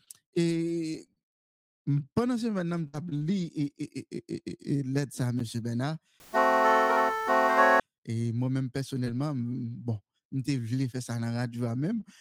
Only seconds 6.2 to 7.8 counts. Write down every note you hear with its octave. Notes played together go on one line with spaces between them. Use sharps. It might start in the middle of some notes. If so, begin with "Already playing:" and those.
A3 C4 F#4
A4
A#4
A4
A3 C4 F#4
C5
C#5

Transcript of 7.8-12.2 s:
Et moi-même, personnellement, bon, je voulu faire ça dans la radio même.